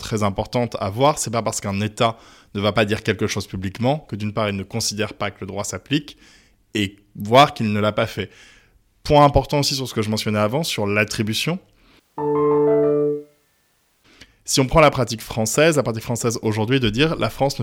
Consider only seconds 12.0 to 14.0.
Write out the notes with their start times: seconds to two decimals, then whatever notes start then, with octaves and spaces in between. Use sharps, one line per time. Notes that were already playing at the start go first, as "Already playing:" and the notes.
12.18 D3 A5
12.35 C6
12.51 A5
12.67 E5
12.83 D5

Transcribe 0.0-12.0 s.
très importante à voir, c'est pas parce qu'un État ne va pas dire quelque chose publiquement que d'une part il ne considère pas que le droit s'applique, et voir qu'il ne l'a pas fait. Point important aussi sur ce que je mentionnais avant, sur l'attribution,